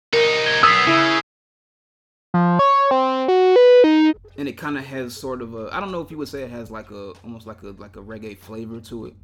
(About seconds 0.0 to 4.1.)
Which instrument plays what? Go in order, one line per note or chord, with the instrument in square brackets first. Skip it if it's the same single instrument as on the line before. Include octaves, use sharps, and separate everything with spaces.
[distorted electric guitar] C2 D#4 [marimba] A#4
[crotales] G#6 G7
[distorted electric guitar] B1 B3 [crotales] D#6 B6 C7 [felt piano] E6
[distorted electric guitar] C#3 [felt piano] E4
[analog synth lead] F3
C#5
C4
F#4
B4
D#4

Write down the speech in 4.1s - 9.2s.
and it kind of has sort of a I don't know if you would say it has like a almost like a like a reggae flavor to it.